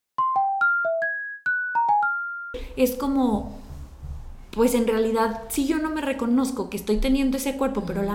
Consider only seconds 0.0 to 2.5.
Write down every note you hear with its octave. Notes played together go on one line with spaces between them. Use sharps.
C6
G5
F6
E5
G#6
F#6
A#5
G#5
F6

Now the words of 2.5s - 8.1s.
es como, pues en realidad si yo no me reconozco que estoy teniendo ese cuerpo, pero la